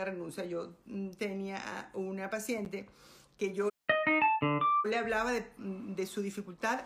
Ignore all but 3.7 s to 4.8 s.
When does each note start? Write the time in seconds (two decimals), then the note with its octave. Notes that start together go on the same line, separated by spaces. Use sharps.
3.89 D#5
4.07 D#4
4.22 A5
4.42 D3
4.61 D6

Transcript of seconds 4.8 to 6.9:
le hablaba mm, de, su dificultad